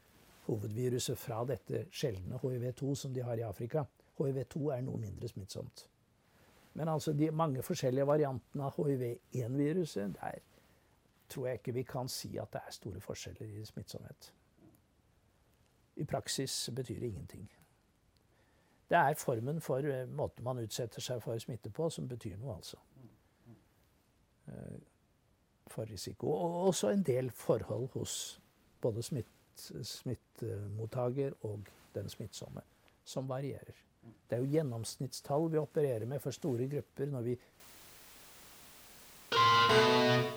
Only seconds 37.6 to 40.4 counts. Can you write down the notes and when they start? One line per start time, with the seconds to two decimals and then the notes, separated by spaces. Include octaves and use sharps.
39.33 A#4 C6
39.70 B2 A3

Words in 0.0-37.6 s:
hovedviruset fra dette sjeldne hiv2 som de har i Afrika. Hiv2 er noe mindre smittsomt. Men altså de mange forskjellige variantene av hiv1-viruset, der tror jeg ikke vi kan si at det er store forskjeller i smittsomhet. I praksis betyr det ingenting. Det er formen for eh, måten man utsetter seg for smitte på, som betyr noe, altså. Eh, for risiko. Og også en del forhold hos både smitt, smittemottaker og den smittsomme, som varierer. Det er jo gjennomsnittstall vi opererer med for store grupper når vi